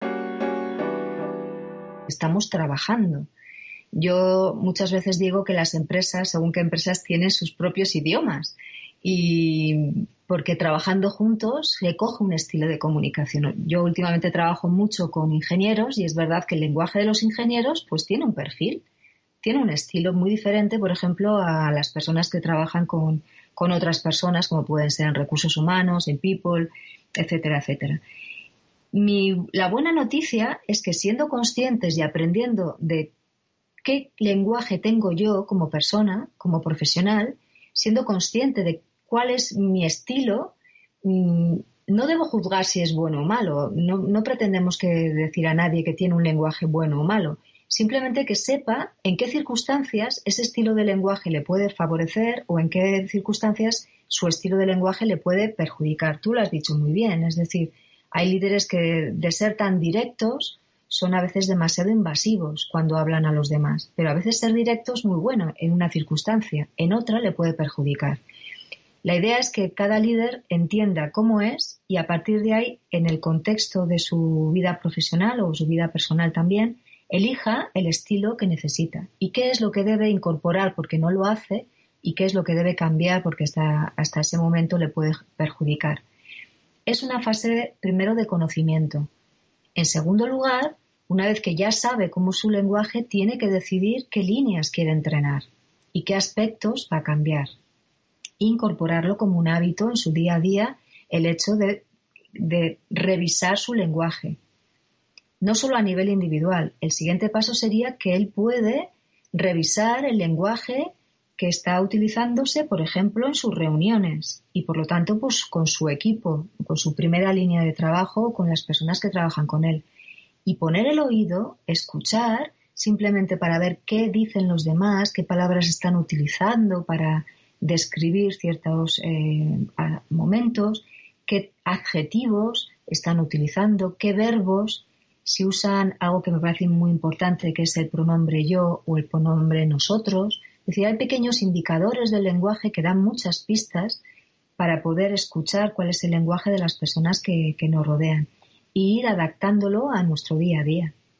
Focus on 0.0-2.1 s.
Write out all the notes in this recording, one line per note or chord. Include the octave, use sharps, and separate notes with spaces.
G3 A#3 C#4 F#4
G3 A#3 C#4 F#4
E3 G3 B3 D4 F#4
E3 G3 B3 D4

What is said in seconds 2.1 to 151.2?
estamos trabajando. Yo muchas veces digo que las empresas, según qué empresas, tienen sus propios idiomas y porque trabajando juntos se coge un estilo de comunicación. Yo últimamente trabajo mucho con ingenieros y es verdad que el lenguaje de los ingenieros pues tiene un perfil, tiene un estilo muy diferente, por ejemplo, a las personas que trabajan con, con otras personas, como pueden ser en recursos humanos, en people, etcétera, etcétera. Mi, la buena noticia es que siendo conscientes y aprendiendo de qué lenguaje tengo yo como persona, como profesional, siendo consciente de cuál es mi estilo, mm, no debo juzgar si es bueno o malo. No, pretendemos que decir a nadie que tiene un lenguaje bueno o malo. Simplemente que sepa en qué circunstancias ese estilo de lenguaje le puede favorecer o en qué circunstancias su estilo de lenguaje le puede perjudicar. Tú lo has dicho muy bien. Es decir, hay líderes que de ser tan directos son a veces demasiado invasivos cuando hablan a los demás, pero a veces ser directo es muy bueno en una circunstancia, en otra le puede perjudicar. La idea es que cada líder entienda cómo es y a partir de ahí, en el contexto de su vida profesional o su vida personal también, elija el estilo que necesita y qué es lo que debe incorporar porque no lo hace y qué es lo que debe cambiar porque hasta, ese momento le puede perjudicar. Es una fase primero de conocimiento. En segundo lugar, una vez que ya sabe cómo es su lenguaje, tiene que decidir qué líneas quiere entrenar y qué aspectos va a cambiar incorporarlo como un hábito en su día a día el hecho de, revisar su lenguaje. No solo a nivel individual, el siguiente paso sería que él puede revisar el lenguaje que está utilizándose, por ejemplo, en sus reuniones y por lo tanto, pues con su equipo, con su primera línea de trabajo, con las personas que trabajan con él. Y poner el oído, escuchar, simplemente para ver qué dicen los demás, qué palabras están utilizando para describir ciertos eh, momentos, qué adjetivos están utilizando, qué verbos, si usan algo que me parece muy importante, que es el pronombre yo o el pronombre nosotros. Es decir, hay pequeños indicadores del lenguaje que dan muchas pistas para poder escuchar cuál es el lenguaje de las personas que, nos rodean e ir adaptándolo a nuestro día a día.